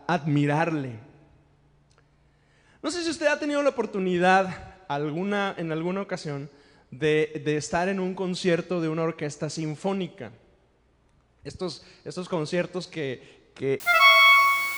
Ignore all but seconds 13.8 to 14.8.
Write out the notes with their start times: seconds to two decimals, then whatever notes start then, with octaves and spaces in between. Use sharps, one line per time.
13.87 F5
13.93 E5
14.00 C#6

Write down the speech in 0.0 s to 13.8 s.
admirarle. No sé si usted ha tenido la oportunidad alguna, en alguna ocasión de, estar en un concierto de una orquesta sinfónica. Estos, estos conciertos que, que